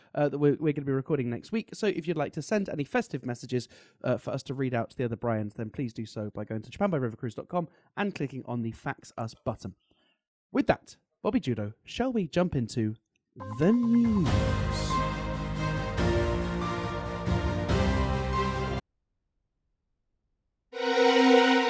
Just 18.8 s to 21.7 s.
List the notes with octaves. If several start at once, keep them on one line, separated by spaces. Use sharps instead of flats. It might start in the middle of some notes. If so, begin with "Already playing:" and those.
C4 A#4 B4 F#5 A#5